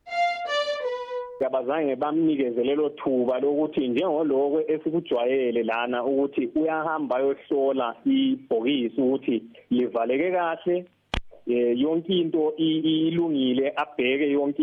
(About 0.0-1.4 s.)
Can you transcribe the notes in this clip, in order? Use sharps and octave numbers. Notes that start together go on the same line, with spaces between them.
F5
D5
B4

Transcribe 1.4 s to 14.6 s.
abazange bamnikeze lelo thuba lokuthi njengoloko esikujwayele lana ukuthi uyahamba yohlola ibhokisi ukuthi livaleke kahle eh yonke into ilungile abheke yonke